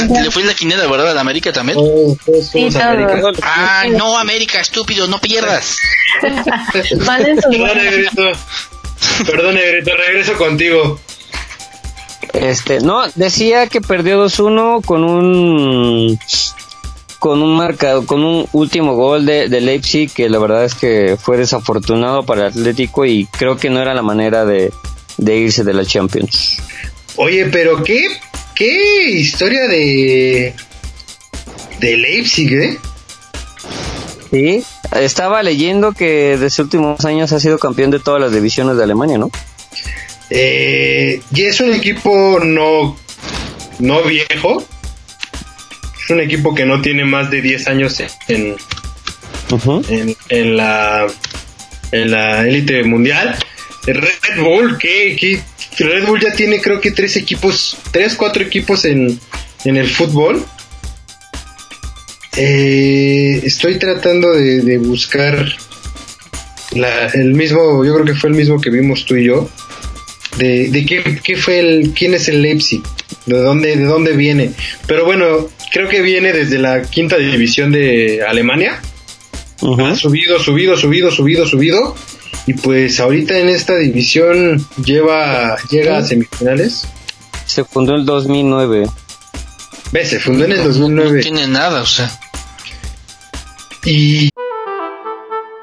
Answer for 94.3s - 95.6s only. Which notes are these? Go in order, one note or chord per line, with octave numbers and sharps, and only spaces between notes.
B4
A4
G4
E4
A4
A4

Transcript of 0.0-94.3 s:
le fue la quinera, ¿verdad? A la América también. Sí. Ah, no, América, estúpido, no pierdas. Perdón, Negrito. Perdón, Negrito, regreso contigo. Este, no, decía que perdió 2-1 con un con un marcado, con un último gol de, de Leipzig que la verdad es que fue desafortunado para el Atlético y creo que no era la manera de, de irse de la Champions. Oye, pero qué, qué historia de de Leipzig, ¿eh? Sí, estaba leyendo que desde últimos años ha sido campeón de todas las divisiones de Alemania, ¿no? Eh, y es un equipo no no viejo. un equipo que no tiene más de 10 años en, en, en la en la élite mundial. Red Bull, ¿qué, Red Bull ya tiene creo que tres equipos, tres, cuatro equipos en, en el fútbol. Eh, estoy tratando de, buscar la, el mismo, yo creo que fue el mismo que vimos tú y yo. De, de qué, qué, fue el, quién es el Leipzig, de dónde, de dónde viene. Pero bueno, creo que viene desde la quinta división de Alemania. Ha subido, subido, subido, subido, subido. Y pues ahorita en esta división lleva llega a semifinales. Se fundó en el 2009. Ve, se fundó en el 2009. No tiene nada, o sea. Y